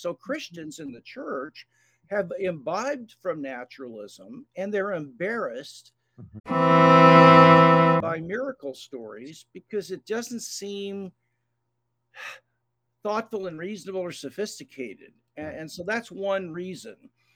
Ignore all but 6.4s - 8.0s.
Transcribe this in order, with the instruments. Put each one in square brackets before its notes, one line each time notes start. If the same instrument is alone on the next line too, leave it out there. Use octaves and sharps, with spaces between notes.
[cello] E3 C4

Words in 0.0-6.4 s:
So Christians in the church have imbibed from naturalism and they're embarrassed mm-hmm.